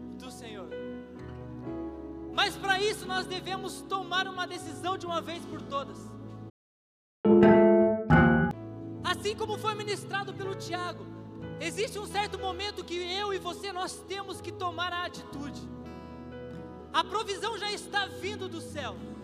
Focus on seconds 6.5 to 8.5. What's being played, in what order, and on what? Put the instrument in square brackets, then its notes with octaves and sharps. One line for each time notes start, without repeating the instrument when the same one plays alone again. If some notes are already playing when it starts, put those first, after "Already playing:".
[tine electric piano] G#3 F4 A4
[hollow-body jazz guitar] A3
[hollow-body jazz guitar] D#2 F3 [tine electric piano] G#5 E6 F#6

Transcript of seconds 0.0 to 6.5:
do Senhor. Mas para isso nós devemos tomar uma decisão de uma vez por todas.